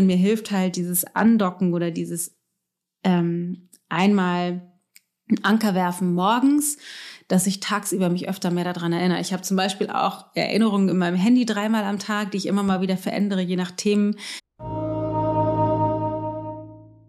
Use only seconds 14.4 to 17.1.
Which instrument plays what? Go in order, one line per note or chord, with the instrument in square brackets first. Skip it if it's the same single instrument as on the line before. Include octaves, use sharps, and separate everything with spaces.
[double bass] A1 D#4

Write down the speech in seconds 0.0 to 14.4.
Und mir hilft halt dieses Andocken oder dieses ähm, einmal Anker werfen morgens dass ich tagsüber mich öfter mehr daran erinnere. Ich habe zum Beispiel auch Erinnerungen in meinem Handy dreimal am Tag, die ich immer mal wieder verändere, je nach Themen,